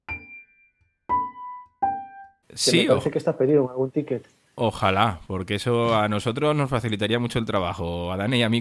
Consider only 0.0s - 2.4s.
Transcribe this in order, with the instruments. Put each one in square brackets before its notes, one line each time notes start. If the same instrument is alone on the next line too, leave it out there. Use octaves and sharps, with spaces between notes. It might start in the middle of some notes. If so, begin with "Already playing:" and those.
[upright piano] D7
B5
G5